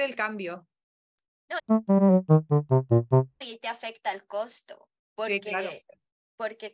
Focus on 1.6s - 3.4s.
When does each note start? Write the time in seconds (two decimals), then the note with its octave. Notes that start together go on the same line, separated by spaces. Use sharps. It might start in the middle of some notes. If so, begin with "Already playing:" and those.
1.70 A3
1.89 G3
2.00 G3
2.10 F#3
2.30 D#3
2.51 D3
2.71 C3
2.91 A#2
3.12 C3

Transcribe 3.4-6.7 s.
y te afecta el costo, porque porque